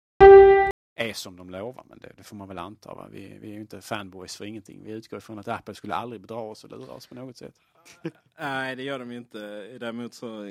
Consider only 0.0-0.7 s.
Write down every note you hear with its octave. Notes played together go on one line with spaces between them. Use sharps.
G4